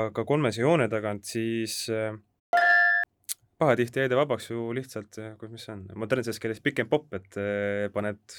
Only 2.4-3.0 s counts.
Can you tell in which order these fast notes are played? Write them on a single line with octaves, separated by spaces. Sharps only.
F5 A6 G#6